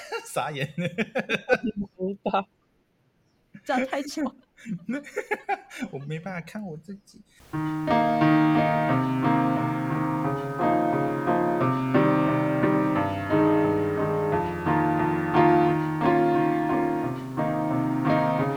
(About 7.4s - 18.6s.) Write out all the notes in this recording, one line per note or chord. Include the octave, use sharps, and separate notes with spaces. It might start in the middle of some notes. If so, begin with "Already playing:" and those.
D#3
A#3 D#4
D#3
A#3 D#4
C3
D#3 A#3
C3
D#3 A#3
C#3
F3 A#3 D#4
C#3
F3 A#3 D#4
C3
D#3 G3
C3
D#3 G3
G2
D#3 G#3 D#4
G2
D#3 G#3 D#4
F2
D#3 A#3 F4
F2
D#3 A#3 F4
D#3
A#3 C#4 F4
D#3
A#3 C#4 F4
C3
D#3 A#3 D#4
C3
D#3 A#3 D#4
C#3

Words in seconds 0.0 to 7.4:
傻眼，没办这样太丑，我没办法看我自己，